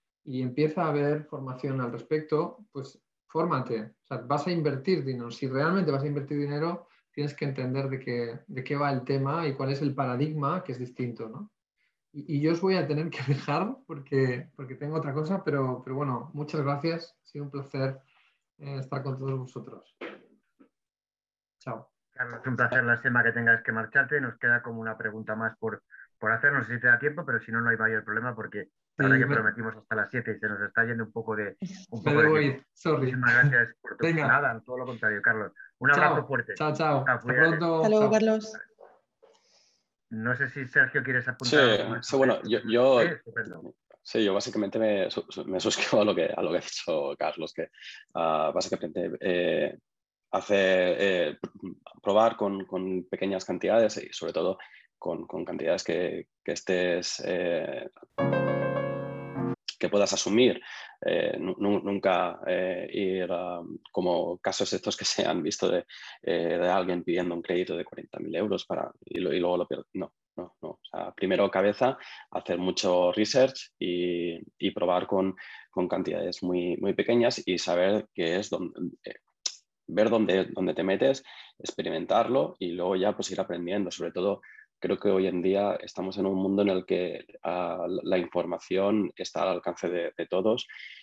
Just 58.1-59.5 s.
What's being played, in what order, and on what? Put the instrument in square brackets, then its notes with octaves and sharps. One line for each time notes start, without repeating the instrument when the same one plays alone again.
[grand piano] C#2 C#3 F3 A#3 C#5
C5
C#5
C5
C#5
C3 F3 A#3